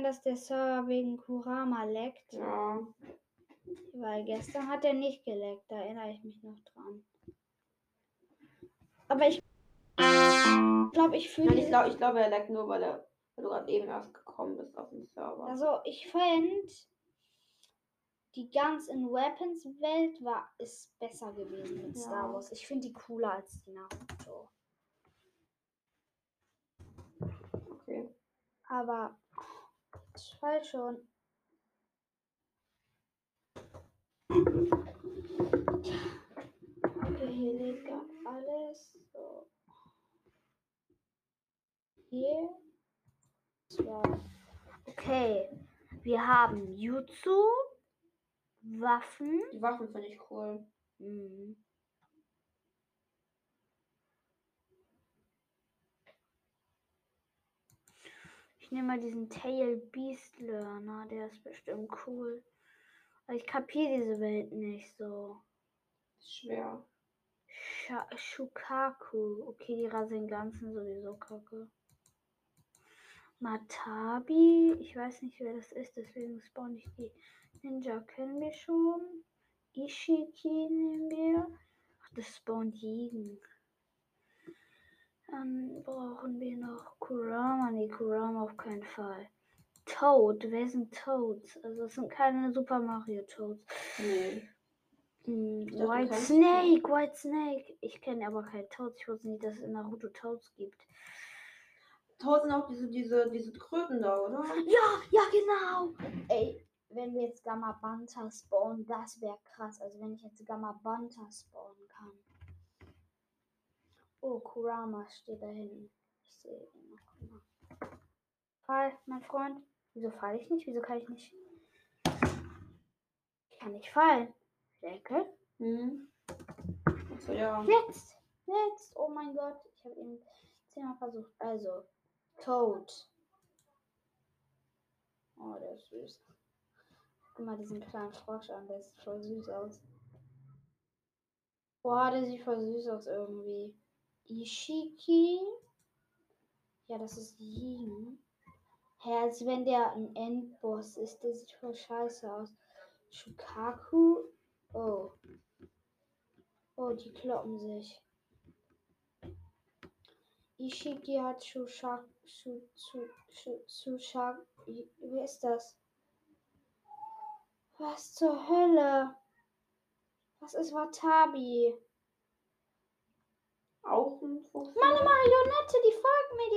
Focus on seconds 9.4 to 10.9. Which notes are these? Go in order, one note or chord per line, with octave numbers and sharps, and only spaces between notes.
F3 C4
A2